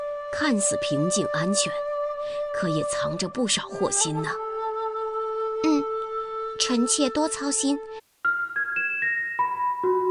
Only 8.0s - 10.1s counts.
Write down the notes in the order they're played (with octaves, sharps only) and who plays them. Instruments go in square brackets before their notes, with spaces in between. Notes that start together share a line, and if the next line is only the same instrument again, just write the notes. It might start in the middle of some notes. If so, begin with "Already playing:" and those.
[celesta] F6
G#6
E7
A#6
B5
F#4